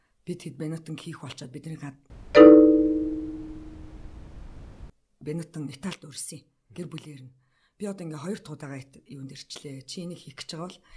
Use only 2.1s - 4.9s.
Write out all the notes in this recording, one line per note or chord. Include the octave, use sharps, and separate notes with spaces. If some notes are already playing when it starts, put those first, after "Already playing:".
D#4 E4 A4 B4 D5